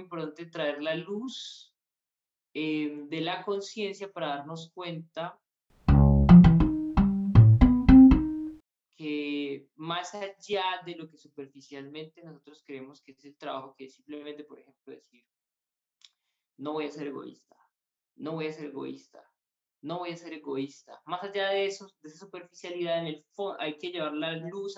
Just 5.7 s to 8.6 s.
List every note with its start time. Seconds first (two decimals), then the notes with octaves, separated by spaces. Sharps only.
5.88 C#2
6.29 F3
6.44 E3
6.60 D#4
6.97 G3
7.35 A2
7.61 B3
7.88 C4
8.11 D#4